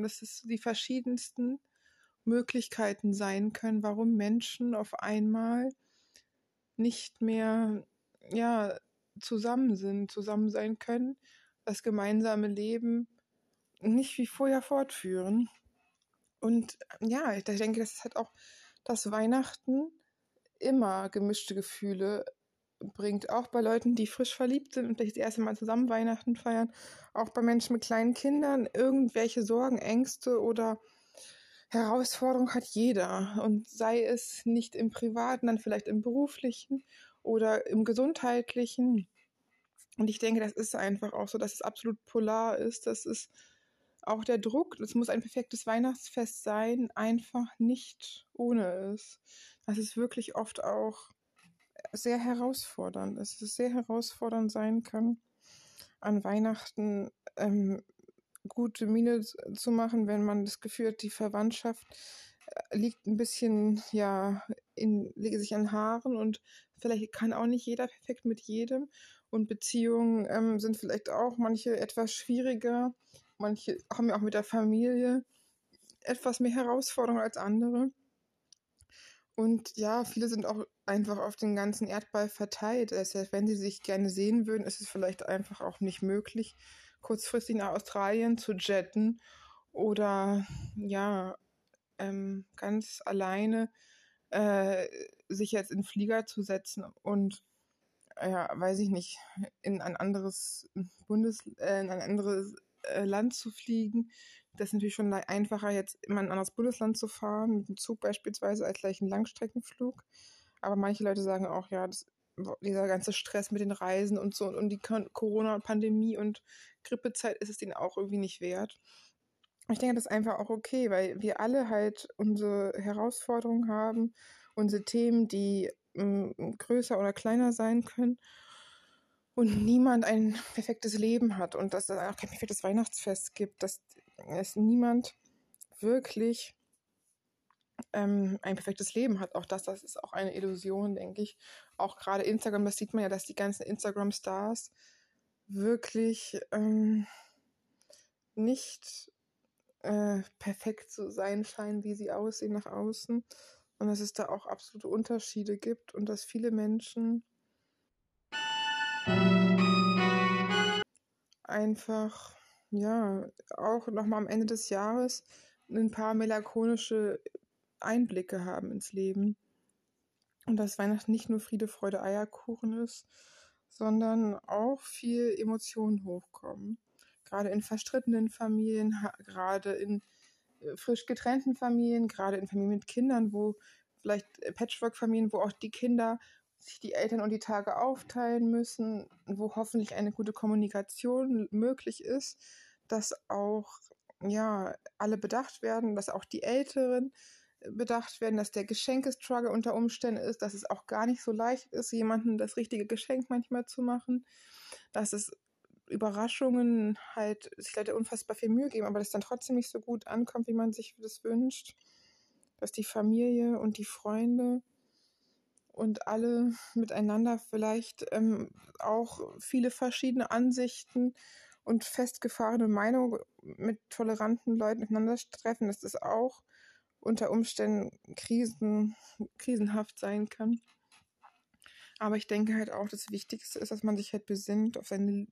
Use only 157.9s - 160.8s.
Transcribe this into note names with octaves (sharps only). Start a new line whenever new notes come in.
A5 F#6
A#2 F#3 G3 E5
D#6
F#4 B4
G#4 F#6